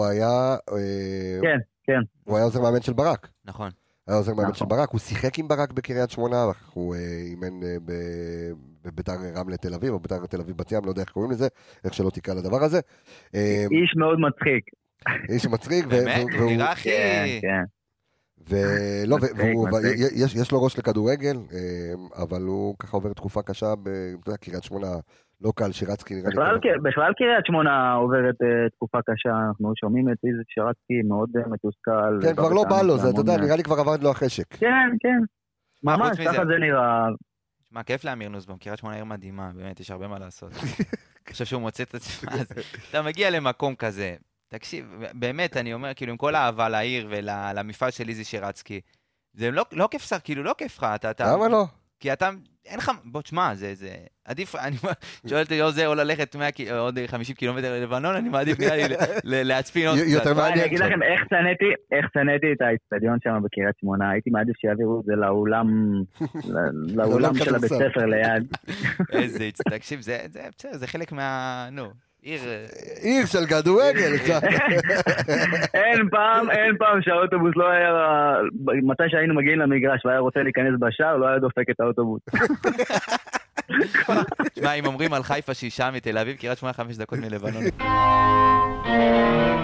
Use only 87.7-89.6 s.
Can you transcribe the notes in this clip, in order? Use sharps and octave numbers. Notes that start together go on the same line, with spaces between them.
G#2 C4
A#2 A#3
A3
G#3
D#3
E3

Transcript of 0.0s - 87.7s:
היה, כן, כן. הוא היה עוזר מאמן של ברק. נכון. היה עוזר מאמן נכון. של ברק, הוא שיחק עם ברק בקריית שמונה, ואחר כך הוא אה, אימן אה, ב- בביתר רמלה תל אביב, או ביתר תל אביב בת ים, לא יודע איך קוראים לזה, איך שלא תקרא לדבר הזה. אה, איש מאוד מצחיק. איש מצחיק, ו- באמת, הוא והוא- נראה הכי... כן, כן. ולא, והוא-. יש, יש לו ראש לכדורגל, אבל הוא ככה עובר תקופה קשה, אתה יודע, קריית שמונה, לא קל, שירצקי נראה לי. בכלל, ככה. בכלל קריית שמונה עוברת אה, תקופה קשה, אנחנו שומעים את איזה שרצקי מאוד אה, מתוסכל. כן, כבר לא בא לו, זה, אתה יודע, נראה לי כבר עבד לו החשק. כן, כן. מה, ממש? ככה זה נראה. שמע, כיף לאמיר נוסבאום, קריית שמונה עיר מדהימה, באמת, יש הרבה מה לעשות. אני חושב שהוא מוצא את עצמו, אז אתה מגיע למקום כזה, תקשיב, באמת, אני אומר, כאילו, עם כל האהבה לעיר ולמפעל של איזי שרצקי, זה לא, לא כיף, שר- כאילו, לא כיף לך, אתה, אתה, למה לא? כי אתה, אין לך, בוא, תשמע, זה, זה, עדיף, אני שואל אותי, או זה, או ללכת 100, קי- עוד 50 קילומטר ללבנון, אני מעדיף נראה לי ל- ל- להצפין עוד קצת. אני אגיד. לכם איך שנאתי, איך שנאתי את האצטדיון שם בקריית שמונה, הייתי מעדיף שיעבירו את זה לאולם, לאולם של הבית. ספר ליד. איזה, תקשיב, זה, זה, בסדר, זה חלק מה, נו, עיר, אה, עיר של כדורגל, קצת. אין פעם, אין פעם שהאוטובוס לא היה, מתי שהיינו מגיעים למגרש והיה רוצה להיכנס בשער, לא היה דופק את האוטובוס. תשמע, אם אומרים על חיפה שהיא שעה מתל אביב, קריית שמונה חמש דקות מלבנון, מי